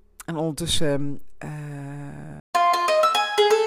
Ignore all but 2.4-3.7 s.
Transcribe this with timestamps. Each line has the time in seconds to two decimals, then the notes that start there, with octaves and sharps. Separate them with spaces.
2.55 F4
2.73 F4
2.88 D#5
3.03 E6
3.15 G#5
3.38 G#4
3.50 A4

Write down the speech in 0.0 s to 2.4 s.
en ondertussen